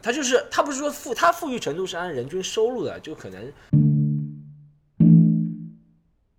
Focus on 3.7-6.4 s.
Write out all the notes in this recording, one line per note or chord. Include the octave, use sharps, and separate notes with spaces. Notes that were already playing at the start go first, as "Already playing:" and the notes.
D3 A3 D4
E3 A3 D4